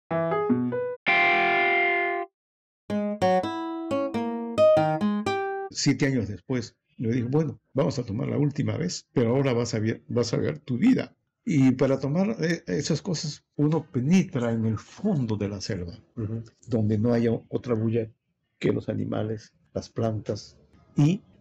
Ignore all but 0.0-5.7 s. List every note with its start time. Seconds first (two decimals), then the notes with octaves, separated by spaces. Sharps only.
0.11 E3
0.31 G#4
0.49 B2
0.72 B4
1.08 F4 G4
2.90 G#3
3.22 F#3
3.43 E4
3.91 C#4
4.14 A#3
4.58 D#5
4.77 D#3
5.01 G#3
5.26 G4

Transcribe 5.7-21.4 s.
siete años después, le dijo, bueno, vamos a tomar la última vez, pero ahora vas a ver, vas a ver tu vida. Y para tomar eh, esas cosas, uno penetra en el fondo de la selva donde no haya otra bulla que los animales, las plantas y